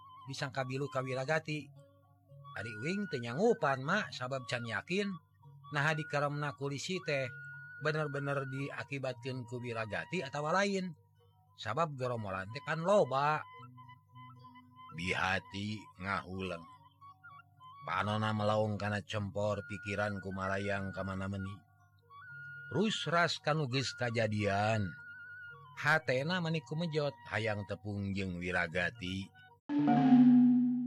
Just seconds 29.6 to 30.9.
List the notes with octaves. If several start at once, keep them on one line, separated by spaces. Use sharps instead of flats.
D4
D3
A#3
C4
B3